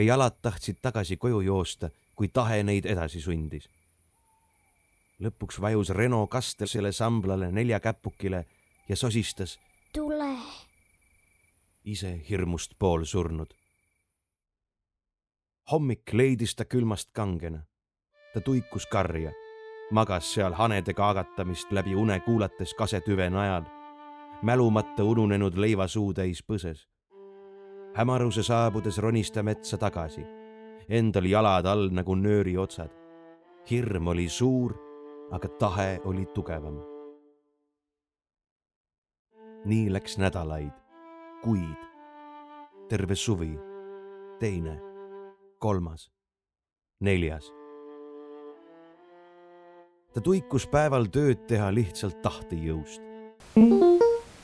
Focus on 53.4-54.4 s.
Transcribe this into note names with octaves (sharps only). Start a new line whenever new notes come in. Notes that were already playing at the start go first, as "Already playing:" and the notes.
A3
A#3
G4
F4
A#4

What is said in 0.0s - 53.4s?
jalad tahtsid tagasi koju joosta, kui tahe neid edasi sundis lõpuks vajus Reno kastel selle samblale neljakäpukile ja sosistas. tule. ise hirmust poolsurnud. hommik leidis ta külmast kangena. ta tuikus karja, magas seal hanede kaagatamist läbi une kuulates kasetüve najal, mälumata ununenud leivasuutäis põses. hämaruse saabudes ronis ta metsa tagasi, endal jalad all nagu nööri otsad. hirm oli suur aga tahe oli tugevam. nii läks nädalaid, kuid, terve suvi, teine, kolmas, neljas. ta tuikus päeval tööd teha lihtsalt tahtejõust.